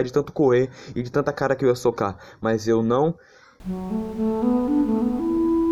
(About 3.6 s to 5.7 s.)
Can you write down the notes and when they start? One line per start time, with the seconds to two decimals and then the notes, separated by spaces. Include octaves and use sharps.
3.65 F#3
3.91 A3
4.16 A3
4.42 B3
4.68 D4
4.85 A3
5.02 B3
5.19 E4